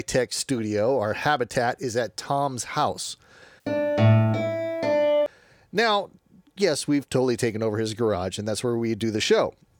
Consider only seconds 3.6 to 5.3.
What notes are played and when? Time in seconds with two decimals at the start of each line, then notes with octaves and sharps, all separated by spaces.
3.66 D4
3.98 A2
4.34 E4
4.83 D4